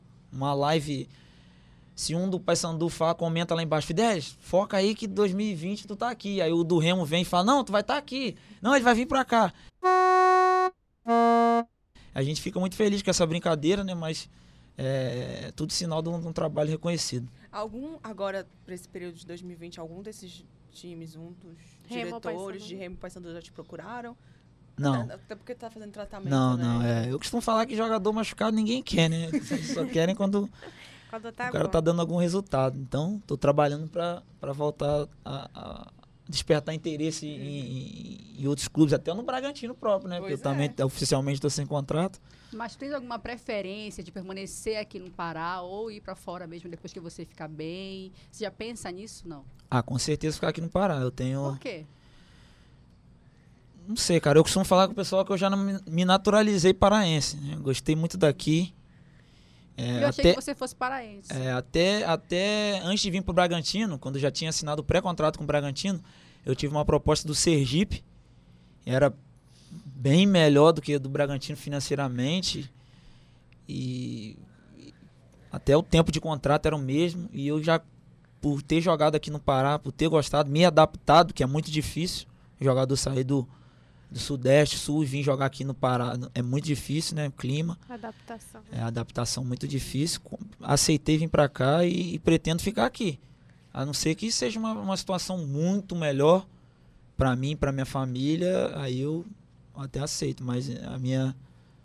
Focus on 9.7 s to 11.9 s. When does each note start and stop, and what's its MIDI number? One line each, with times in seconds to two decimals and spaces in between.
9.84 10.67 66
11.08 11.59 58